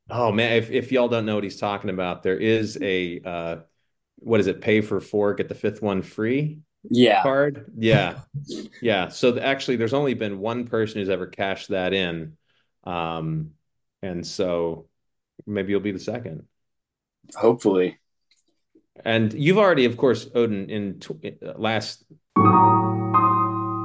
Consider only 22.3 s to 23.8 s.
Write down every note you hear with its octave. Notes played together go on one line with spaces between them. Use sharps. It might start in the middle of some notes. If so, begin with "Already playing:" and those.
A2 F#3 C#6
D#6
A#5 C#6
C6 D#6